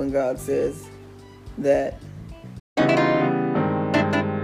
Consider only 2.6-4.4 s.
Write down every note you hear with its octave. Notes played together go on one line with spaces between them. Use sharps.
C#3 E3 G3 B3 C#4 D#4
E4
D#4 F4
C#3 E3 G3 B3
G2 D#3 G#3 C4
G2 D#3 G#3 C4 D4 E4
D4 E4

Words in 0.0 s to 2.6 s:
when God says that,